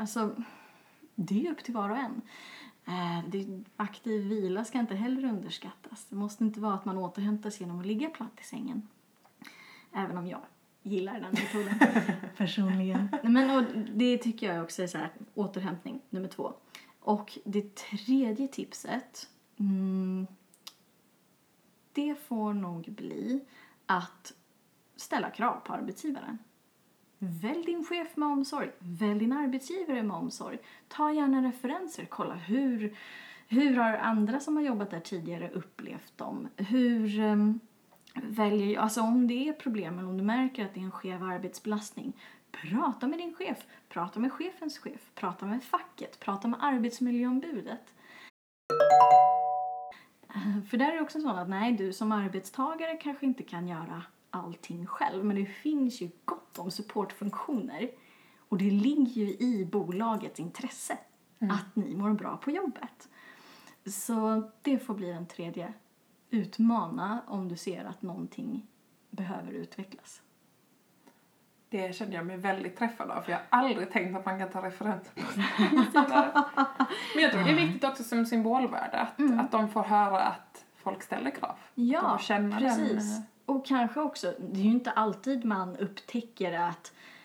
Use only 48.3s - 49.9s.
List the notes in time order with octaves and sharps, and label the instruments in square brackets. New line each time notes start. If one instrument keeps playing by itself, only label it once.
[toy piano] A#4
D5
F#5
B5
F#5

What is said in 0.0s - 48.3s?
Alltså, det är upp till var och en. Eh, det, aktiv vila ska inte heller underskattas. Det måste inte vara att man återhämtas genom att ligga platt i sängen. Även om jag gillar den metoden personligen. Men och det tycker jag också är så här, återhämtning nummer två. Och det tredje tipset, mm, det får nog bli att ställa krav på arbetsgivaren. Välj din chef med omsorg. Välj din arbetsgivare med omsorg. Ta gärna referenser. Kolla hur, hur har andra som har jobbat där tidigare upplevt dem? Hur um, väljer jag, alltså om det är problem eller om du märker att det är en skev arbetsbelastning, prata med din chef, prata med chefens chef, prata med facket, prata med arbetsmiljöombudet.